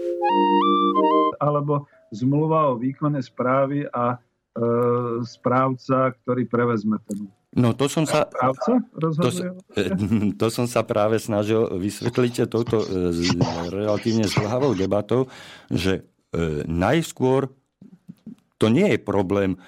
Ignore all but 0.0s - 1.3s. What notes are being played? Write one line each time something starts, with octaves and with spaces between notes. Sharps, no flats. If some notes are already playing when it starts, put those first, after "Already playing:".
Already playing: F4 G#4 C5
G#5
G3 D4 F4 A#4 A#5
D6
D#4 G4 A#4 D#5 C6
A#5
C6